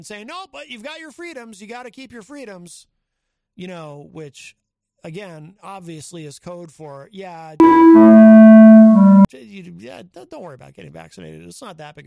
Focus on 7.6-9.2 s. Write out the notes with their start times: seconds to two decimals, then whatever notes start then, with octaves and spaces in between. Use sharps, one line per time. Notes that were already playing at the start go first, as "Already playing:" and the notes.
Already playing: E4
7.95 A3
8.90 G3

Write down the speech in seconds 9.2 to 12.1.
you, yeah, don't worry about getting vaccinated. It's not that big